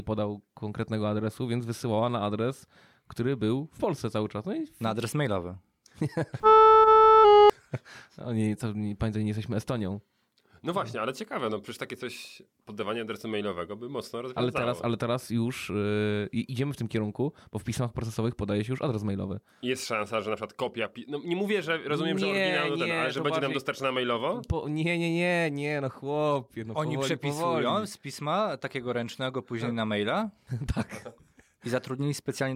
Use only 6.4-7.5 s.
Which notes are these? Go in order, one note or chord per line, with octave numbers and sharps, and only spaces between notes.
A4
A4
G#4